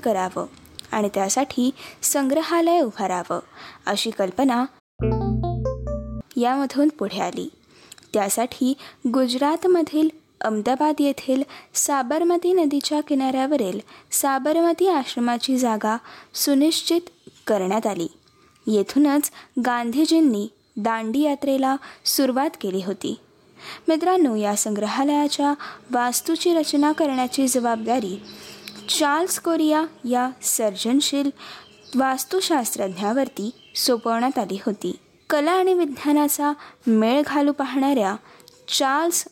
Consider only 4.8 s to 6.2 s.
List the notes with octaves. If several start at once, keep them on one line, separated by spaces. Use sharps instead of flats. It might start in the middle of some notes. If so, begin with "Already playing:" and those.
B1 B2 A3
A4
G4
F4
C5
D5